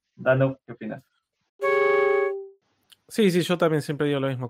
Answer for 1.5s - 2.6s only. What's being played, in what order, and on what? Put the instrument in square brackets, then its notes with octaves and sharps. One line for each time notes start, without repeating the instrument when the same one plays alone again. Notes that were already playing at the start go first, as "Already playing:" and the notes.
[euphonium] G4 [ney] G#4 [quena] C#5